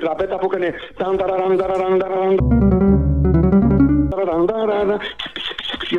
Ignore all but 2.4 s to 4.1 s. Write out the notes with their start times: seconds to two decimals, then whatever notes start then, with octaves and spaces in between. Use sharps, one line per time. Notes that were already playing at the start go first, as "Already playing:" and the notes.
Already playing: C#2 B2
2.51 A#3
2.61 G3
2.71 F#3
2.81 G3
2.88 D2 C#3
3.25 F#3
3.34 E3
3.43 F#3
3.52 G3
3.61 C#2 A#3
3.65 C#3
3.70 G3
3.80 C#4
3.89 D4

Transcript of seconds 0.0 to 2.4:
τραμπέτα που έκανε